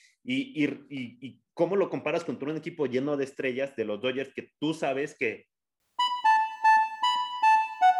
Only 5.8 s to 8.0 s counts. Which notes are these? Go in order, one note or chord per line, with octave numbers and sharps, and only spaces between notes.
B5
A5
A5
B5
A5
F#5